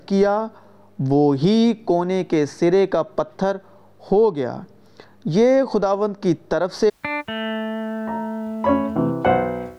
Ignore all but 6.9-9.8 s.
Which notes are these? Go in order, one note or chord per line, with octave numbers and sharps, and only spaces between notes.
D4
A3
A#5
C#4 C#5 B5
C3 E3
B1 C5 F#5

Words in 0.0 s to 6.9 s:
کیا وہی کونے کے سرے کا پتھر ہو گیا۔ یہ خداوند کی طرف سے